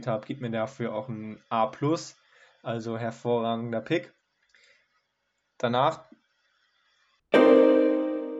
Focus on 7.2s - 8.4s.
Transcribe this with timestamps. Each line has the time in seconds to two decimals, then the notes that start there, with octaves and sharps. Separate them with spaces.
7.34 C4 D#4 A#4 C5 D5